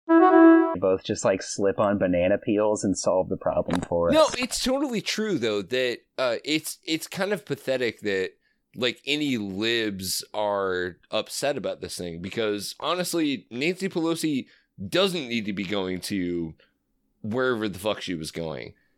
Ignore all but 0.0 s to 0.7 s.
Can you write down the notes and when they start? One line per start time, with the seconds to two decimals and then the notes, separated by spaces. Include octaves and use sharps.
0.09 E4
0.20 F#4
0.31 E4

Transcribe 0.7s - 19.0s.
both just like slip on banana peels and solve the problem for us. No, it's totally true though that uh, it's it's kind of pathetic that like any libs are upset about this thing because honestly, Nancy Pelosi doesn't need to be going to wherever the fuck she was going,